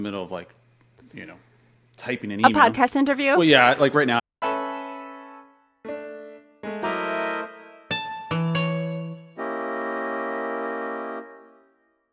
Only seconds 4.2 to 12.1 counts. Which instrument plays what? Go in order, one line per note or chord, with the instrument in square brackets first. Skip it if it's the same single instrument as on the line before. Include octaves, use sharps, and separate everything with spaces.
[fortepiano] C#4 A4 B4 E5 B5
A3 D4
G#3 A3
[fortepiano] F#3 A#5 D6 [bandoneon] A3 C5 [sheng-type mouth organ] E4 A#4 D#5
[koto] A5
E3
C#5
[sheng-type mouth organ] A#3 C#4 E4 G4 D#5